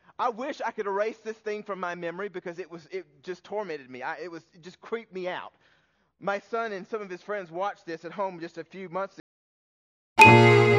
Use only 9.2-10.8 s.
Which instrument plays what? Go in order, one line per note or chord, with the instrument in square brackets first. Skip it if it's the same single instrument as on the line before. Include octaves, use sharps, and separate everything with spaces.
[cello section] A#2 G#4 [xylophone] A5 D#7